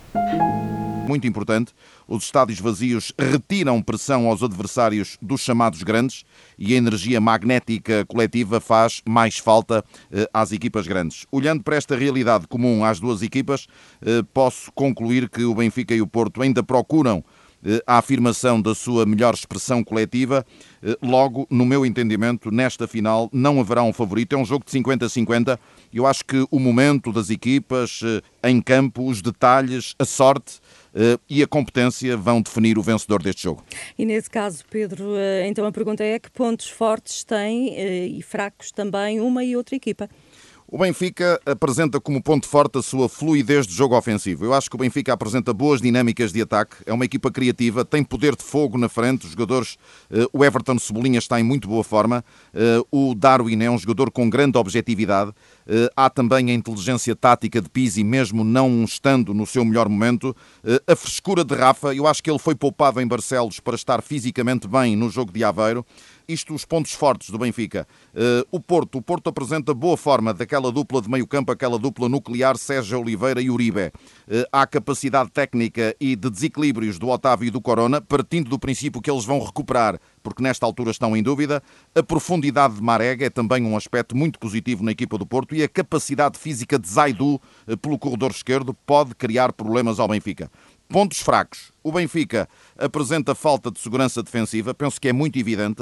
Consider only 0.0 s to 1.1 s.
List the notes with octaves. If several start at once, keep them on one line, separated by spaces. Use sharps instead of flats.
G#3 F5
E3
G#5
A2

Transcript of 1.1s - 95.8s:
muito importante. Os estádios vazios retiram pressão aos adversários dos chamados grandes e a energia magnética coletiva faz mais falta eh, às equipas grandes. Olhando para esta realidade comum às duas equipas, eh, posso concluir que o Benfica e o Porto ainda procuram a afirmação da sua melhor expressão coletiva. Logo, no meu entendimento, nesta final não haverá um favorito. É um jogo de 50-50 eu acho que o momento das equipas eh, em campo, os detalhes, a sorte eh, e a competência vão definir o vencedor deste jogo. E nesse caso, Pedro, eh, então a pergunta é que pontos fortes tem e fracos também uma e outra equipa? O Benfica apresenta como ponto forte a sua fluidez de jogo ofensivo. Eu acho que o Benfica apresenta boas dinâmicas de ataque, é uma equipa criativa, tem poder de fogo na frente, os jogadores, uh, o Everton Cebolinha está em muito boa forma, uh, o Darwin é um jogador com grande objetividade, uh, há também a inteligência tática de Pizzi, mesmo não estando no seu melhor momento, a frescura de Rafa, eu acho que ele foi poupado em Barcelos para estar fisicamente bem no jogo de Aveiro, isto os pontos fortes do Benfica. Uh, o Porto, o Porto apresenta boa forma daquela dupla de meio campo, aquela dupla nuclear Sérgio Oliveira e Uribe. Uh, há capacidade técnica e de desequilíbrios do Otávio e do Corona, partindo do princípio que eles vão recuperar, porque nesta altura estão em dúvida. A profundidade de Marega é também um aspecto muito positivo na equipa do Porto e a capacidade física de Zaidu uh, pelo corredor esquerdo pode criar problemas ao Benfica. Pontos fracos. O Benfica apresenta falta de segurança defensiva, penso que é muito evidente.